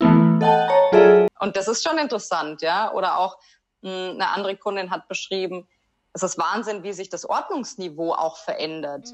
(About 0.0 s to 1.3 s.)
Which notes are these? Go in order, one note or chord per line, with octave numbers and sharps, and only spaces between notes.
E3 A3 B3 E4
A4 D#5 F#5 G5 A5
C#5 A5 A#5
F#3 F4 G#4 A4 D5 E5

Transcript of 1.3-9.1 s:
Und das ist schon interessant, ja. Oder auch eine andere Kundin hat beschrieben, es ist Wahnsinn, wie sich das Ordnungsniveau auch verändert, mhm.